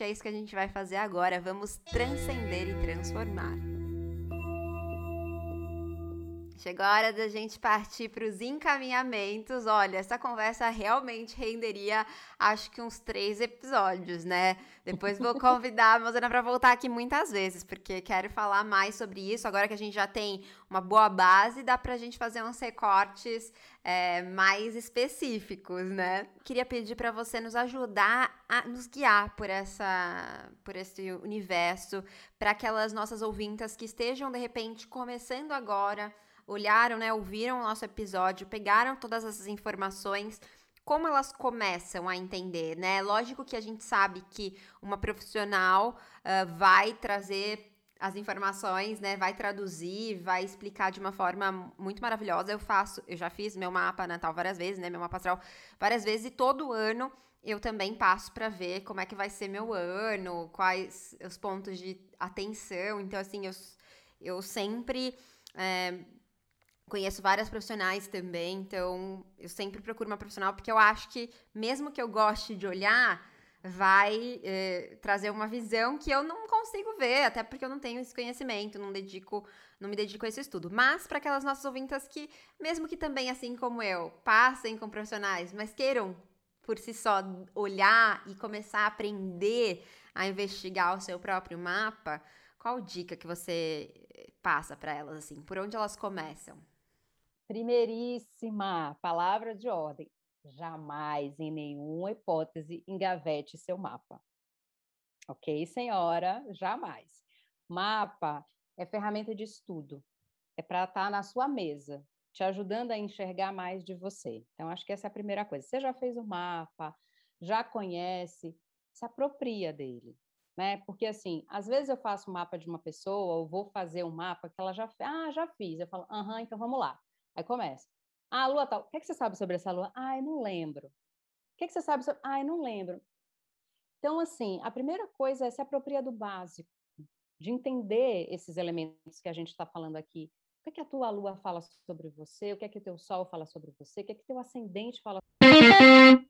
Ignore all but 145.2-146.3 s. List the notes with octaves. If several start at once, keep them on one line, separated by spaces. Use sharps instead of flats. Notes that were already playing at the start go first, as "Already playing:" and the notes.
C4
D#4
A#3
G4
C4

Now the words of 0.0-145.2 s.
É isso que a gente vai fazer agora. Vamos transcender e transformar. Chegou a hora da gente partir para os encaminhamentos. Olha, essa conversa realmente renderia, acho que uns três episódios, né? Depois vou convidar a Mozana para voltar aqui muitas vezes, porque quero falar mais sobre isso. Agora que a gente já tem uma boa base, dá para a gente fazer uns recortes é, mais específicos, né? Queria pedir para você nos ajudar a nos guiar por essa, por esse universo, para aquelas nossas ouvintas que estejam de repente começando agora olharam, né, ouviram o nosso episódio, pegaram todas essas informações, como elas começam a entender, né? Lógico que a gente sabe que uma profissional uh, vai trazer as informações, né? Vai traduzir, vai explicar de uma forma muito maravilhosa. Eu faço, eu já fiz meu mapa natal várias vezes, né? Meu mapa astral várias vezes e todo ano eu também passo para ver como é que vai ser meu ano, quais os pontos de atenção. Então, assim, eu, eu sempre é, Conheço várias profissionais também, então eu sempre procuro uma profissional porque eu acho que, mesmo que eu goste de olhar, vai eh, trazer uma visão que eu não consigo ver, até porque eu não tenho esse conhecimento, não dedico, não me dedico a esse estudo. Mas para aquelas nossas ouvintas que, mesmo que também, assim como eu, passem com profissionais, mas queiram por si só olhar e começar a aprender a investigar o seu próprio mapa, qual dica que você passa para elas assim? Por onde elas começam? Primeiríssima palavra de ordem: jamais, em nenhuma hipótese, engavete seu mapa. Ok, senhora? Jamais. Mapa é ferramenta de estudo, é para estar tá na sua mesa, te ajudando a enxergar mais de você. Então, acho que essa é a primeira coisa. Você já fez o mapa, já conhece, se apropria dele. Né? Porque assim, às vezes eu faço o mapa de uma pessoa, ou vou fazer um mapa que ela já fez. Ah, já fiz. Eu falo, aham, então vamos lá. Aí começa. Ah, a lua tal. O que, é que você sabe sobre essa lua? Eu não lembro. O que, é que você sabe sobre. Eu não lembro. Então, assim, a primeira coisa é se apropriar do básico, de entender esses elementos que a gente está falando aqui. O que, é que a tua lua fala sobre você? O que é que o teu sol fala sobre você? O que é que teu ascendente fala